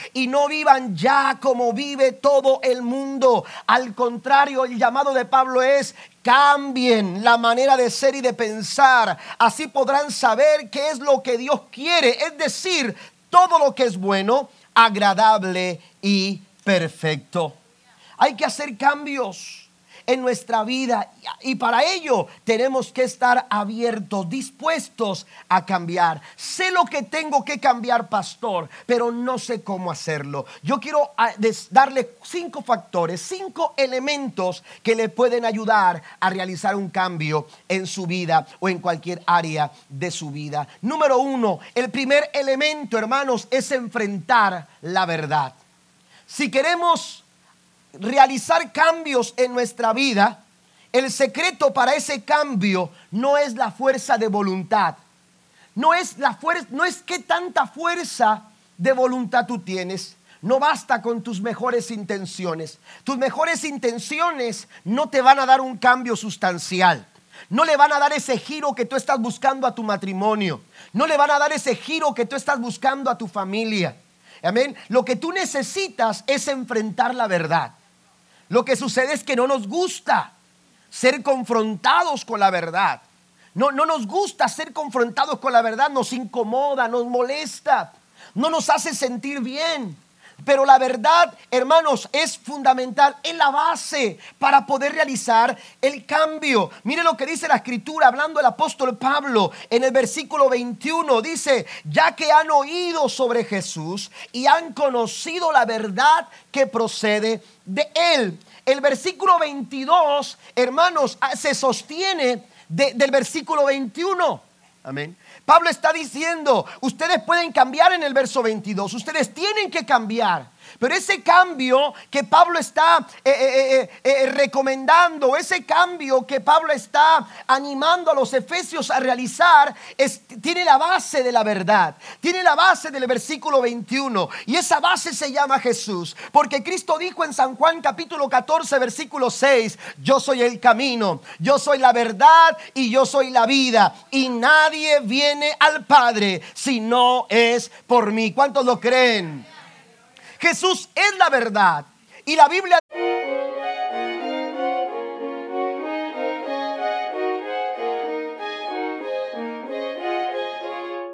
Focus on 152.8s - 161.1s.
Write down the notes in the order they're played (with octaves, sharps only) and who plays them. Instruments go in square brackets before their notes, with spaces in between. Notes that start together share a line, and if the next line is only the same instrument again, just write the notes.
[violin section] F4 A#4 D#5 F#5
C#4 G#4 C5
G#4 D#5 F#5
A#3 F4 G#4 D#5 F#5
C4 D#4 A#4 F5
C#4 F4 C5 F#5
A#3 C#4 F4 G#4
A#3 C#4 F4
C#4 F#4 A#4
D#4 G#4 D#5
C4 D#4 A#4 F5
C#4 G#4 D#5 G#5
G#4 D#5 F#5
D#4 F#4 A#4 D#5
G#4 C5 F#5
A#3 F4 G#4 D#5 F#5
D#4 A#4 D#5
G#4 D#5 G#5
D#4 F#4 A#4
G#4 C5 D#5 G#5
A#3 D#4 A#4
C#4 G#4 C5 D#5
F4 G#4 D#5 F#5
G#4 C5 D#5 G#5
F4 G#4 C#5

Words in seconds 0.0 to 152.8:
y no vivan ya como viven de todo el mundo. Al contrario, el llamado de Pablo es cambien la manera de ser y de pensar. Así podrán saber qué es lo que Dios quiere, es decir, todo lo que es bueno, agradable y perfecto. Hay que hacer cambios en nuestra vida y para ello tenemos que estar abiertos, dispuestos a cambiar. Sé lo que tengo que cambiar, pastor, pero no sé cómo hacerlo. Yo quiero ah, darle cinco factores, cinco elementos que le pueden ayudar a realizar un cambio en su vida o en cualquier área de su vida. Número uno, el primer elemento, hermanos, es enfrentar la verdad. Si queremos realizar cambios en nuestra vida, el secreto para ese cambio no es la fuerza de voluntad. No es la fuerza, no es qué tanta fuerza de voluntad tú tienes. No basta con tus mejores intenciones. Tus mejores intenciones no te van a dar un cambio sustancial. No le van a dar ese giro que tú estás buscando a tu matrimonio. No le van a dar ese giro que tú estás buscando a tu familia. Amén. Lo que tú necesitas es enfrentar la verdad. Lo que sucede es que no nos gusta ser confrontados con la verdad. No, no nos gusta ser confrontados con la verdad, nos incomoda, nos molesta, no nos hace sentir bien. Pero la verdad, hermanos, es fundamental, es la base para poder realizar el cambio. Mire lo que dice la escritura, hablando el apóstol Pablo en el versículo 21, dice, ya que han oído sobre Jesús y han conocido la verdad que procede de él. El versículo 22, hermanos, se sostiene del versículo 21. Amén. Pablo está diciendo, ustedes pueden cambiar en el verso 22, ustedes tienen que cambiar. Pero ese cambio que Pablo está eh, eh, eh, recomendando, ese cambio que Pablo está animando a los efesios a realizar, tiene la base de la verdad, tiene la base del versículo 21. Y esa base se llama Jesús. Porque Cristo dijo en San Juan capítulo 14, versículo 6, yo soy el camino, yo soy la verdad y yo soy la vida. Y nadie viene al Padre si no es por mí. ¿Cuántos lo creen? Jesús es la verdad. Y la Biblia